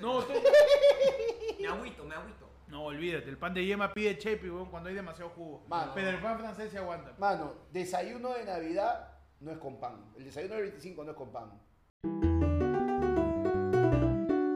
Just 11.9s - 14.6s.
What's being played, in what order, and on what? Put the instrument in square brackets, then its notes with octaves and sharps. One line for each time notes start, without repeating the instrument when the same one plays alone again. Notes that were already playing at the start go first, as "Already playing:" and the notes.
[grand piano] E3 [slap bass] G3
[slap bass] E2 [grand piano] E3
[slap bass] D3 [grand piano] D4
[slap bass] B3 [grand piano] F#4
[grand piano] G4
[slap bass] B3
[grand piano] G4
[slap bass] D2 [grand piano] F#4
[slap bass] G2 [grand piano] E4
[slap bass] G2
[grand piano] F#4
[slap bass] G2
[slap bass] B2 [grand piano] F#4
[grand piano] E4
[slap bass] B1 [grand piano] D4
[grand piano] E4
[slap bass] G3
[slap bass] D4 [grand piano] F#4